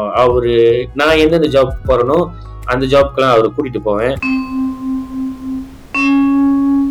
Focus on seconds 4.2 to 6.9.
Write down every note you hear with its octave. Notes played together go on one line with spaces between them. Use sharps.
C4
C#4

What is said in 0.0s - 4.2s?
அவர் நான் எந்தெந்த ஜாப் போகிறேனோ அந்த ஜாப்க்கெல்லாம் அவர் கூட்டிகிட்டு போவேன்.